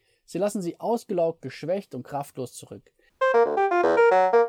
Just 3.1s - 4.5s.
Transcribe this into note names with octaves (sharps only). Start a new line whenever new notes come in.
C5
A#3
D2
G4
F4
E2
A#4
F#3
A#3